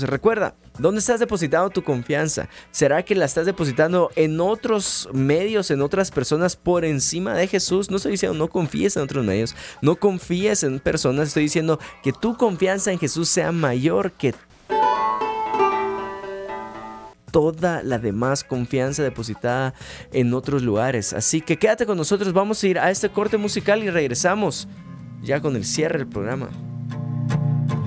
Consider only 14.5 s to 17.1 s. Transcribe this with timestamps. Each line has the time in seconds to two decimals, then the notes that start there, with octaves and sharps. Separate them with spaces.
14.70 G3 A4
14.82 B4
14.95 A2
15.21 A2 A4
15.46 A2
15.54 A4
15.59 G4
15.72 A2
15.98 G3
16.23 G3
16.48 A2
16.74 A2